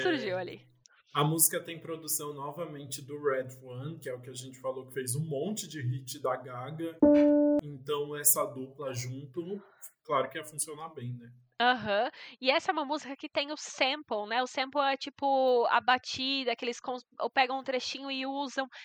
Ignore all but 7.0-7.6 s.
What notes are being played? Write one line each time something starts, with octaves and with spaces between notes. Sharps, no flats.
D4